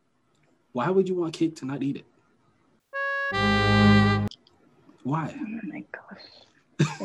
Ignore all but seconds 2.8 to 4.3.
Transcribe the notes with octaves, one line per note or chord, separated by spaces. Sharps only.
C#5
G#1 G#2 G#3 G4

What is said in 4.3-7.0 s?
Why? Oh my gosh.